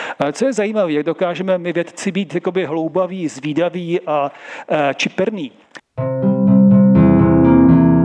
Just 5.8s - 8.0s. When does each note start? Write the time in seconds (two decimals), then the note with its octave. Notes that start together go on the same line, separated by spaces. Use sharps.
5.97 C3
6.22 G3
6.47 C3
6.71 C3
6.95 E2
7.19 C3
7.44 A#3
7.69 E2